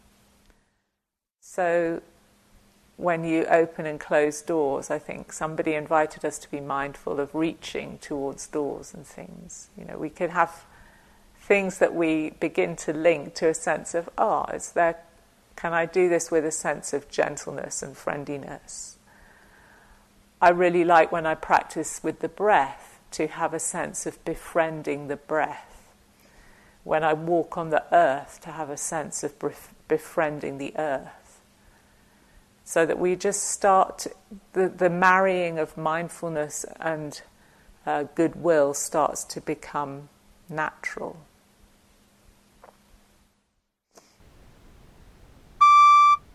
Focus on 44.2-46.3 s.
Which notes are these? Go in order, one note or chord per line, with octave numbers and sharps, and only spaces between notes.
D6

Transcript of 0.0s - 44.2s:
So, when you open and close doors, I think somebody invited us to be mindful of reaching towards doors and things. You know, we could have things that we begin to link to a sense of, oh, is there, can I do this with a sense of gentleness and friendliness? I really like when I practice with the breath to have a sense of befriending the breath when I walk on the earth to have a sense of befriending the earth. So that we just start, the, the marrying of mindfulness and uh, goodwill starts to become natural.